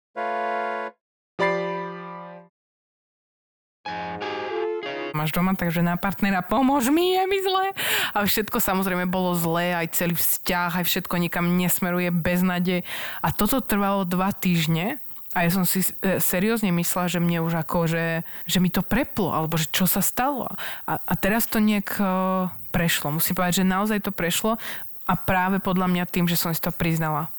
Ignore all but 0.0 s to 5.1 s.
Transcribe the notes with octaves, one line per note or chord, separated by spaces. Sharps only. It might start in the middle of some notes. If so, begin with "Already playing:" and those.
A3 F4 B4 C#5 F5
F3 G4 D5 B5 A6 C7
F2 G#2 G#5
F#4 G4 G#5
F4 A4
E3 D#4 F4 G#4 C#5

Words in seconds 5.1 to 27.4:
máš doma, takže na partnera pomôž mi, je mi zle. A všetko samozrejme bolo zlé, aj celý vzťah, aj všetko nikam nesmeruje beznadej. A toto trvalo dva týždne a ja som si e, seriózne myslela, že mne už ako, že, že mi to preplo, alebo že čo sa stalo. A, a teraz to nejak e, prešlo. Musím povedať, že naozaj to prešlo a práve podľa mňa tým, že som si to priznala.